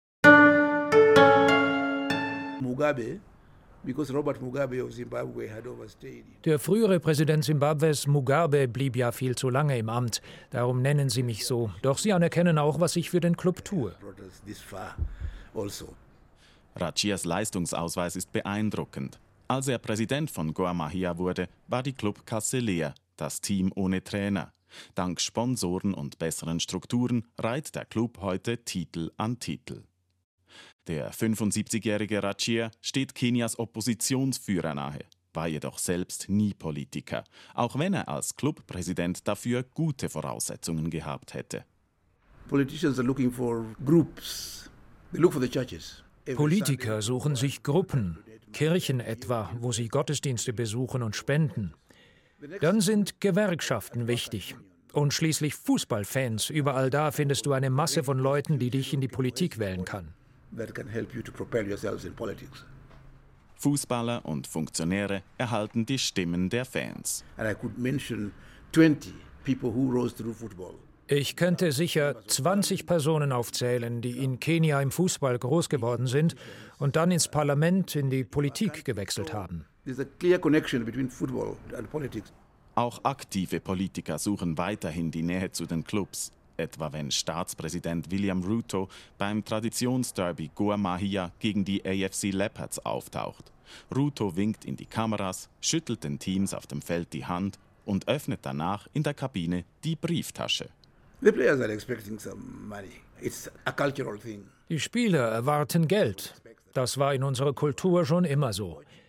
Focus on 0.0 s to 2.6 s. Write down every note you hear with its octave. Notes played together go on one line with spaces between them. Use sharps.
D4
A4
C#4
F5
A5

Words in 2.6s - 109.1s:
Mugabe because Robert Mugabe of Zimbabwe had overstayed. Der frühere Präsident Simbabwes Mugabe blieb ja viel zu lange im Amt. Darum nennen sie mich so. Doch sie anerkennen auch, was ich für den Club tue. Also. Rachias Leistungsausweis ist beeindruckend. Als er Präsident von Gor Mahia wurde, war die Clubkasse leer, das Team ohne Trainer. Dank Sponsoren und besseren Strukturen reiht der Club heute Titel an Titel. Der 75-jährige Rachir steht Kenias Oppositionsführer nahe, war jedoch selbst nie Politiker, auch wenn er als Clubpräsident dafür gute Voraussetzungen gehabt hätte. Politicians are looking for groups. They look for the churches. Every Politiker suchen sich Gruppen, Kirchen etwa, wo sie Gottesdienste besuchen und spenden. Dann sind Gewerkschaften wichtig. Und schließlich Fußballfans. Überall da findest du eine Masse von Leuten, die dich in die Politik wählen kann. That can help you to propel yourselves in politics. Fußballer und Funktionäre erhalten die Stimmen der Fans. And I could mention 20 people who rose through football. Ich könnte sicher 20 Personen aufzählen, die in Kenia im Fußball groß geworden sind und dann ins Parlament, in die Politik gewechselt haben. Auch aktive Politiker suchen weiterhin die Nähe zu den Clubs, etwa wenn Staatspräsident William Ruto beim Traditionsderby Gor Mahia gegen die AFC Leopards auftaucht. Ruto winkt in die Kameras, schüttelt den Teams auf dem Feld die Hand und öffnet danach in der Kabine die Brieftasche. The players are expecting some money. It's a cultural thing. Die Spieler erwarten Geld. Das war in unserer Kultur schon immer so.